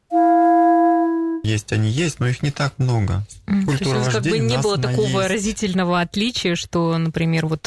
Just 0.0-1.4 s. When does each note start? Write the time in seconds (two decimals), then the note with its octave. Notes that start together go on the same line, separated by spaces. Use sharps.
0.12 E4 F5